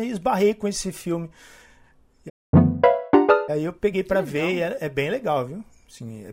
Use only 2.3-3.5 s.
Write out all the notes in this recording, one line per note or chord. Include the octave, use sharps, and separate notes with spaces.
F#2 D3 D#3 F3 A3 B3
B4 C#5 E5 F5 B5
D4 F4 G4 F#5 A#5
G#4 B4 D5 A5 D#6 F6